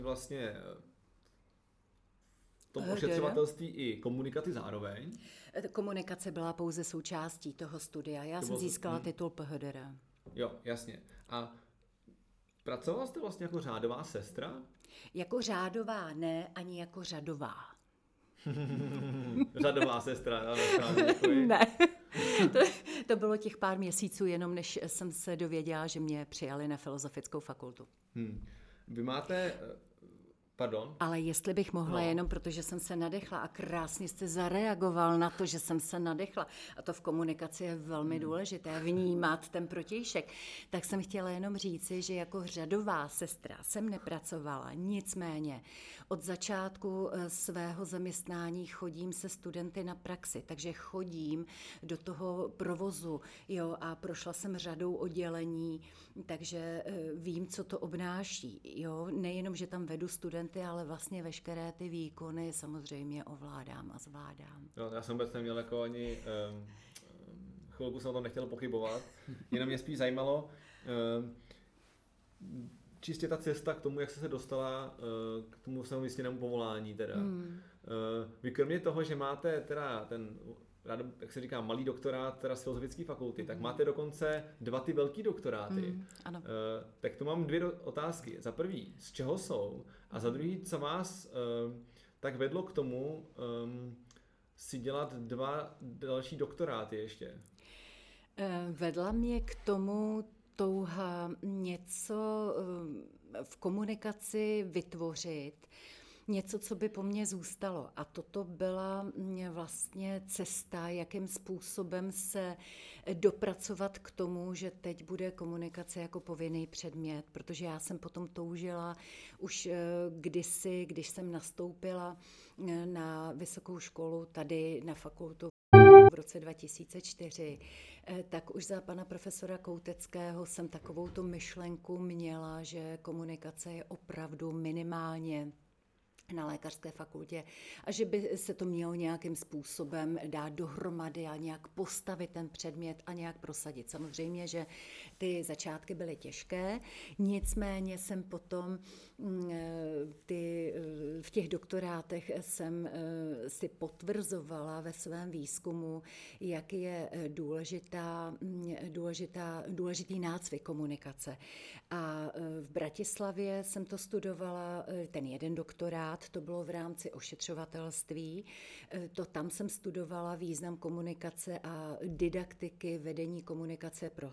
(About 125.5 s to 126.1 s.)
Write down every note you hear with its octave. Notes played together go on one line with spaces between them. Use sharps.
A2 G4 G5